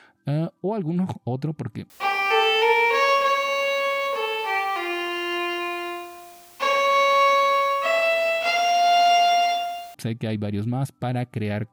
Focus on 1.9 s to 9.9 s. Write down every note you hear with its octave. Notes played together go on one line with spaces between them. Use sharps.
G4
A4
A#4
C#5
C#5
A4
G4
F4
C#5
E5
F5